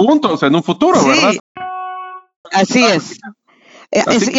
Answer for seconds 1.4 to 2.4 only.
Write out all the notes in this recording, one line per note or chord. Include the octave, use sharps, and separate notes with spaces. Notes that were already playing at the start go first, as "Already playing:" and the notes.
F#4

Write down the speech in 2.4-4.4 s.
Así es. Eh,